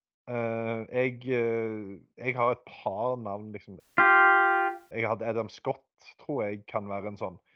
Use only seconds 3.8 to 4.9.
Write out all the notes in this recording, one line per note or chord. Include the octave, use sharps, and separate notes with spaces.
F4 G4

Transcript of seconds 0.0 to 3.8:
Uh, jeg, uh, jeg har et par navn, liksom.